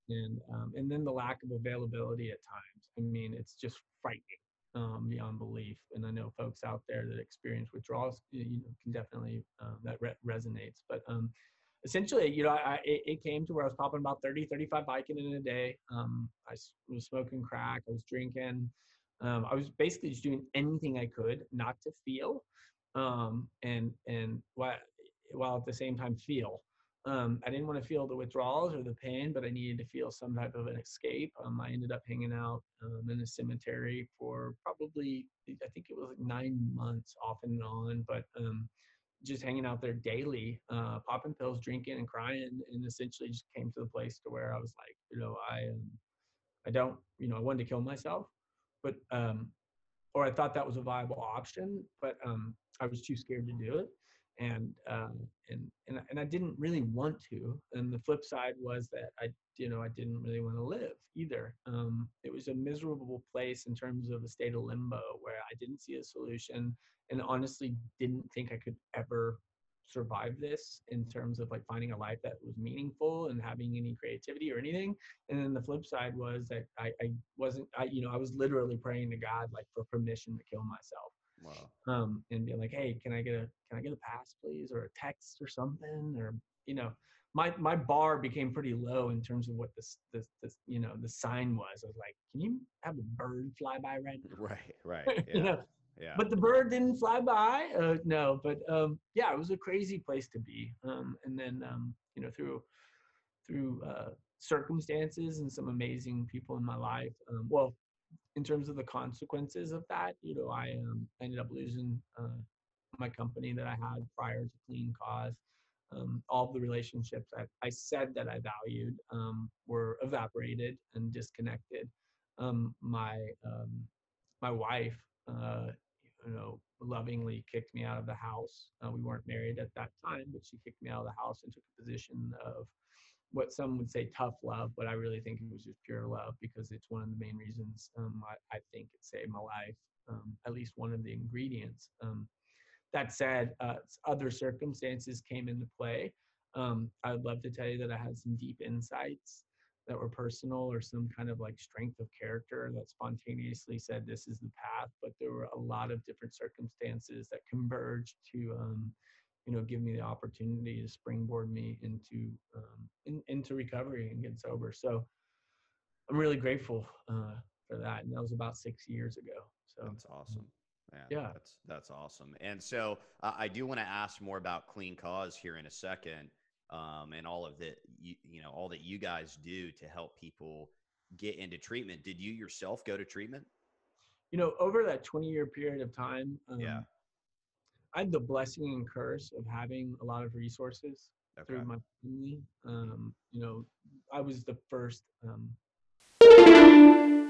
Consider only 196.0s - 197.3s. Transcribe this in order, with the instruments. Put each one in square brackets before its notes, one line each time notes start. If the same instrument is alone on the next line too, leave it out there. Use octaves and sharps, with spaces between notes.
[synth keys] A#4
A4
F4
E4
D4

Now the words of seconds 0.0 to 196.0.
and um, and then the lack of availability at times. I mean, it's just frightening um, beyond belief. And I know folks out there that experience withdrawals, you know, can definitely um, that re- resonates. But um, essentially, you know, I, it, it, came to where I was popping about 30, 35 Vicodin in a day. Um, I was smoking crack. I was drinking. Um, I was basically just doing anything I could not to feel, um, and and while while at the same time feel. Um, I didn't want to feel the withdrawals or the pain, but I needed to feel some type of an escape. Um, I ended up hanging out um, in a cemetery for probably, I think it was like nine months off and on, but um, just hanging out there daily, uh, popping pills, drinking and crying, and essentially just came to the place to where I was like, you know, I, um, I don't, you know, I wanted to kill myself, but, um, or I thought that was a viable option, but I was too scared to do it and um, and and and I didn't really want to. And the flip side was that I, you know, I didn't really want to live either. Um, it was a miserable place in terms of a state of limbo where I didn't see a solution, and honestly didn't think I could ever survive this in terms of like finding a life that was meaningful and having any creativity or anything and then the flip side was that i, I wasn't i you know i was literally praying to god like for permission to kill myself Wow. Um, and being like, hey, can I get a can I get a pass, please, or a text or something, or you know, my my bar became pretty low in terms of what this this, this you know the sign was. I was like, can you have a bird fly by right now? Right, right. Yeah. you know? Yeah. But the bird didn't fly by. Uh, no, but um, yeah, it was a crazy place to be. Um, and then um, you know through through uh, circumstances and some amazing people in my life. Um, well, in terms of the consequences of that, you know, I um, ended up losing uh, my company that I had prior to Clean Cause. Um, all the relationships I, I said that I valued um, were evaporated and disconnected. Um, my um, my wife, uh, you know, lovingly kicked me out of the house. Uh, we weren't married at that time, but she kicked me out of the house and took a position of what some would say tough love, but I really think it was just pure love because it's one of the main reasons um, I, I, think it saved my life. Um, at least one of the ingredients. Um, that said, uh, other circumstances came into play. Um, I would love to tell you that I had some deep insights that were personal or some kind of like strength of character that spontaneously said this is the path. But there were a lot of different circumstances that converged to um, you know, give me the opportunity to springboard me into um, in, into recovery and get sober. So I'm really grateful uh, for that, and that was about six years ago. So that's awesome. Man, yeah, that's that's awesome. And so uh, I do want to ask more about Clean Cause here in a second, um, and all of the you, you know all that you guys do to help people get into treatment. Did you yourself go to treatment? You know, over that 20 year period of time, um, yeah I had the blessing and curse of having a lot of resources okay. through my family. Um, you know, I was the first um,